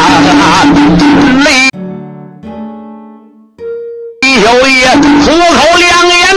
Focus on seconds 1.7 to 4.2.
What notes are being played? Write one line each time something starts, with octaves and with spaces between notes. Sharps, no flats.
D3 F#3 A3
A3 C#4 D4 G#4
A#4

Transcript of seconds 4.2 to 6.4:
小爷虎口两眼奔